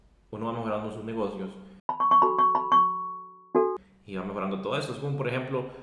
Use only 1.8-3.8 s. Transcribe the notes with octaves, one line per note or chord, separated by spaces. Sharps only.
B5
C#6
C#6
D4 F#4 A4 B5
C#6
B5
C#6
D4 F#4 A4